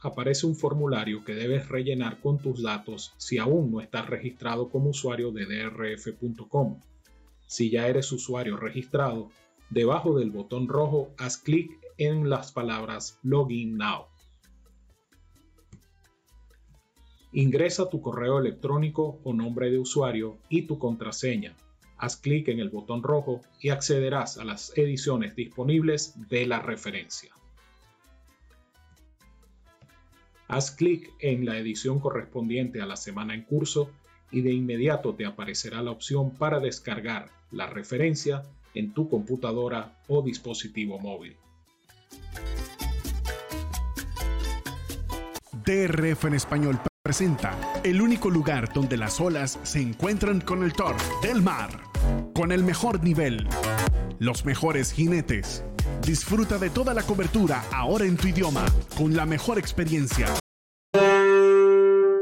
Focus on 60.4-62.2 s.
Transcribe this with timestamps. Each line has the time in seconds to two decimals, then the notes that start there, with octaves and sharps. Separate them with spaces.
60.94 G3